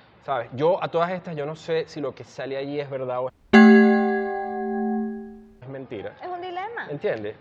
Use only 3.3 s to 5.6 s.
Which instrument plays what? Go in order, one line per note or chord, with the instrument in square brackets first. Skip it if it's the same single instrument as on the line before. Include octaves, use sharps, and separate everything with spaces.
[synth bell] A3 G4 F#5 G5 G#6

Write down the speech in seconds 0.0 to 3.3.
¿sabes? Yo a todas estas, yo no sé si lo que sale allí es verdad o